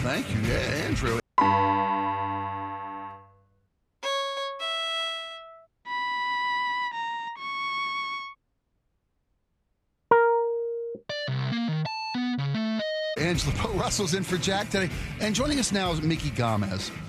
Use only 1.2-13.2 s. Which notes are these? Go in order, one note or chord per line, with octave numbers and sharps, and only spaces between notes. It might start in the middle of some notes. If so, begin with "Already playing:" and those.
G2 B5
C#5
E5
B5
A#5
C#6
A#4
D5
C2
A#3
D#3
A5
B3
C#3
A3
D#5